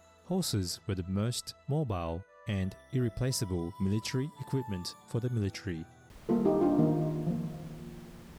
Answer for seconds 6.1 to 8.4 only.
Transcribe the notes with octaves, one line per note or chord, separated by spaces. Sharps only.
D#3 G3 A#3 F4 A4
D#4 G4
D4 F4
D#3 A#3 D#4
F3 A#3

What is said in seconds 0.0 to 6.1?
Horses were the most mobile and irreplaceable military equipment for the military.